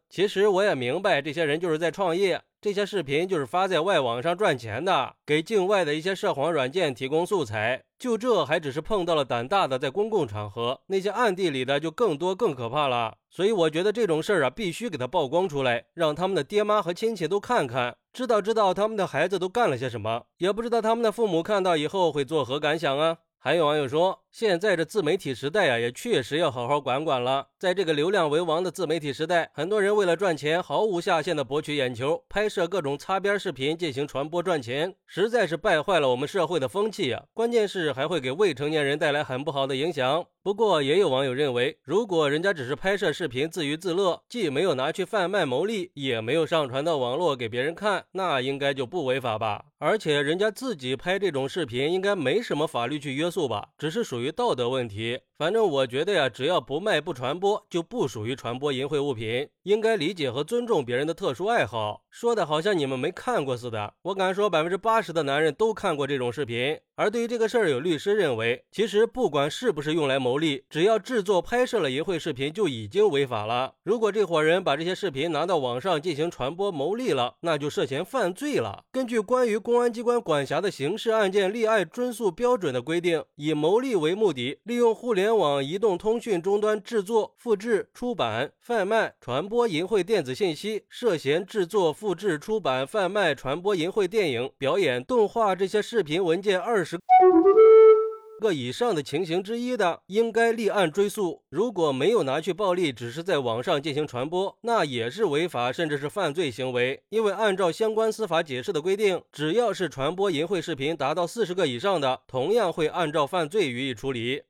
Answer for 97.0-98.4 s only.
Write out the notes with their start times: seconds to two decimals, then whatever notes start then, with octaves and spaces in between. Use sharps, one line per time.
97.10 F#5
97.21 F#4
97.32 E4
97.44 G4
97.55 A4